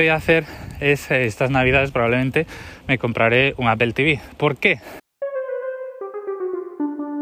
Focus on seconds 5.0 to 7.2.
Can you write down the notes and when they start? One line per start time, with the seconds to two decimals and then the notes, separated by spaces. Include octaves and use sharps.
5.22 C#5
5.35 C5
5.48 B4
5.62 C5
6.01 G4
6.14 G#4
6.27 G4
6.40 F#4
6.53 F4
6.80 D4
6.99 D4